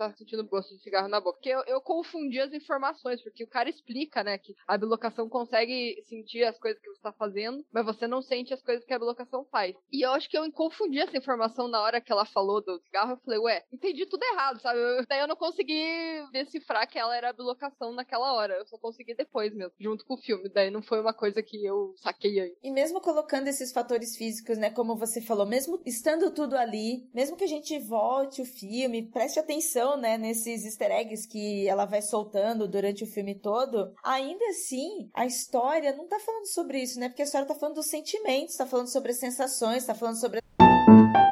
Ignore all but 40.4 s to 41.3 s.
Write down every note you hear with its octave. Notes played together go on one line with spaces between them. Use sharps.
B1 A5
A2 A3
G5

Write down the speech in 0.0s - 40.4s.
tá sentindo gosto de cigarro na boca? Porque eu, eu confundi as informações, porque o cara explica, né, que a bilocação consegue sentir as coisas que você tá fazendo, mas você não sente as coisas que a bilocação faz. E eu acho que eu confundi essa informação na hora que ela falou do cigarro, eu falei, ué, entendi tudo errado, sabe? Daí eu não consegui decifrar que ela era a bilocação naquela hora, eu só consegui depois mesmo, junto com o filme, daí não foi uma coisa que eu saquei aí. E mesmo colocando esses fatores físicos, né, como você falou, mesmo estando tudo ali, mesmo que a gente volte o filme, preste atenção, né, nesses easter eggs que ela vai soltando durante o filme todo, ainda assim, a história não tá falando sobre isso, né, porque a história tá falando dos sentimentos, tá falando sobre as sensações, tá falando sobre